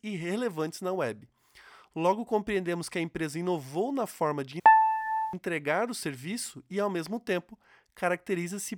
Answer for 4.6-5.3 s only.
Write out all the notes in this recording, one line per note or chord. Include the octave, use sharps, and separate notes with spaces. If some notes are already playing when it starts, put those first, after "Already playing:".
A5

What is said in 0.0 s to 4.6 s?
e relevantes na web. Logo compreendemos que a empresa inovou na forma de